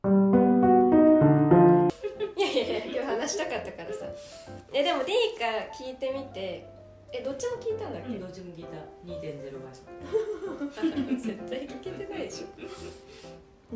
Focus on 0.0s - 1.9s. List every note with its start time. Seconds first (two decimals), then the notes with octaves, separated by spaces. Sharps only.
0.04 G3
0.33 B3
0.63 F#4
0.92 D#4
1.21 D3
1.51 F3